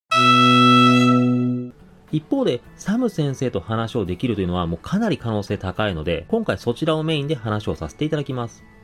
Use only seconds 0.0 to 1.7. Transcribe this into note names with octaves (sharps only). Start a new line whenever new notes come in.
B2 E5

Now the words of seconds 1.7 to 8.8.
一方で、サム先生と話をできるというのはもうかなり可能性高いので、今回そちらをメインで話をさせていただきます。